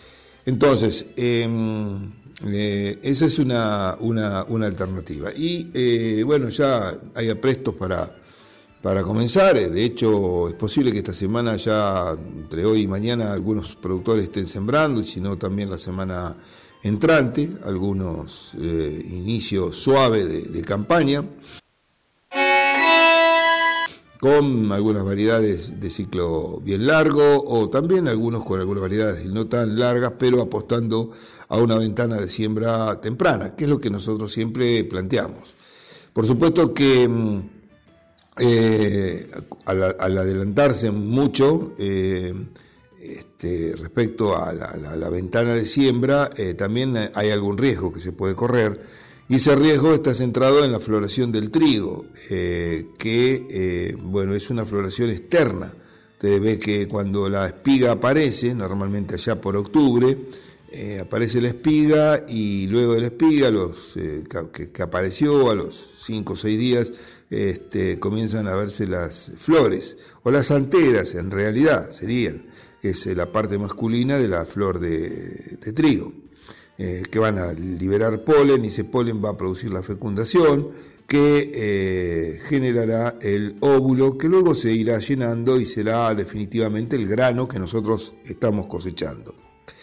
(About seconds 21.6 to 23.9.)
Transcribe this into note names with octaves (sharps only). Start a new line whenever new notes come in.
C#4 F#4
E4 B6
B5 G#6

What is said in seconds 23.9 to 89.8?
con algunas variedades de ciclo bien largo o también algunos con algunas variedades no tan largas, pero apostando a una ventana de siembra temprana, que es lo que nosotros siempre planteamos. Por supuesto que mm, eh, al, adelantarse mucho eh, este, respecto a la, ventana de siembra, eh, también hay algún riesgo que se puede correr y ese riesgo está centrado en la floración del trigo, eh, que eh, bueno, es una floración externa. Usted ve que cuando la espiga aparece, normalmente allá por octubre, eh, aparece la espiga y luego de la espiga, los, que, apareció a los 5 o 6 días, este, comienzan a verse las flores, o las anteras en realidad serían, que es la parte masculina de la flor de trigo. Eh, que van a liberar polen y ese polen va a producir la fecundación que eh, generará el óvulo que luego se irá llenando y será definitivamente el grano que nosotros estamos cosechando.